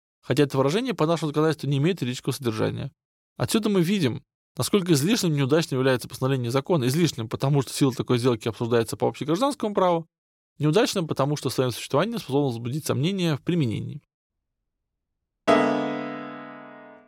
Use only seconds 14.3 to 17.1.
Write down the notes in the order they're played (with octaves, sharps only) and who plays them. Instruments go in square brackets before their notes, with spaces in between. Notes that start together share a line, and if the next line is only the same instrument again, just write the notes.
[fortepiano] D3 G#3 A#3 B3 E5